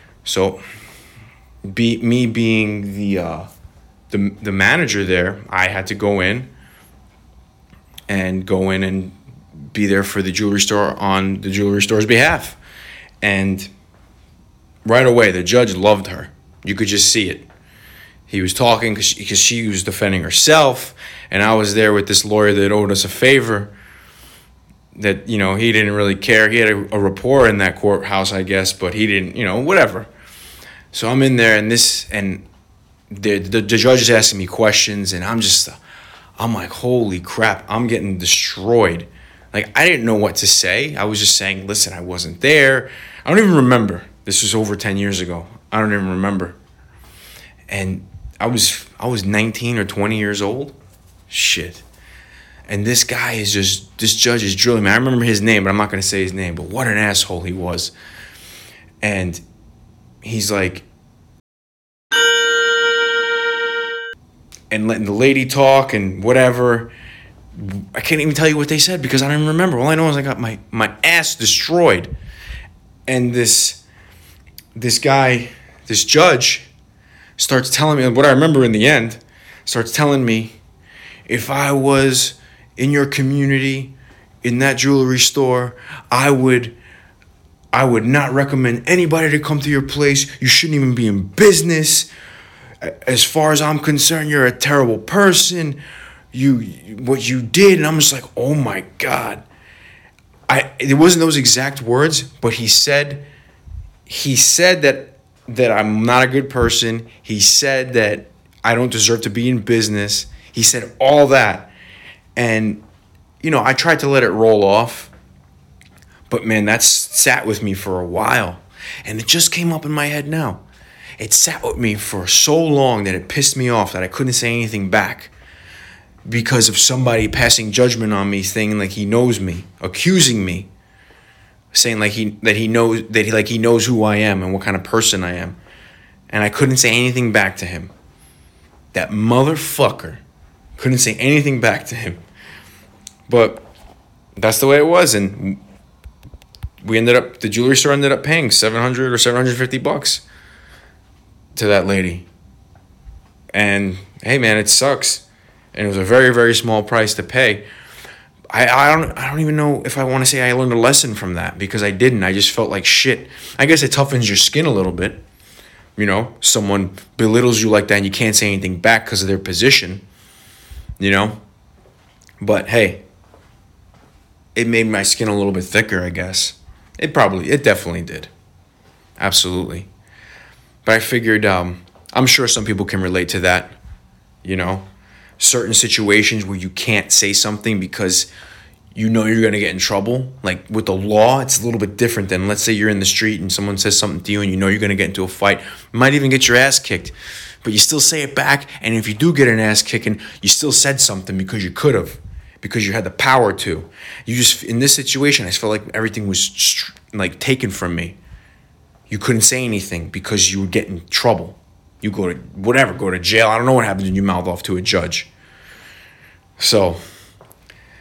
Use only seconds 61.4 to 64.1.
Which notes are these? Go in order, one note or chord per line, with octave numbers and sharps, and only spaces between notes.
A#4 G6 F#7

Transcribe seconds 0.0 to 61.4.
So, be me being the uh, the the manager there, I had to go in and go in and be there for the jewelry store on the jewelry store's behalf and right away, the judge loved her. You could just see it. He was talking because she, she was defending herself, and I was there with this lawyer that owed us a favor. That you know he didn't really care. He had a, a rapport in that courthouse, I guess, but he didn't. You know, whatever. So I'm in there, and this, and the, the, the judge is asking me questions, and I'm just, I'm like, holy crap, I'm getting destroyed like I didn't know what to say. I was just saying, listen, I wasn't there. I don't even remember. This was over 10 years ago. I don't even remember. And I was I was 19 or 20 years old. Shit. And this guy is just this judge is drilling me. I remember his name, but I'm not gonna say his name, but what an asshole he was. And he's like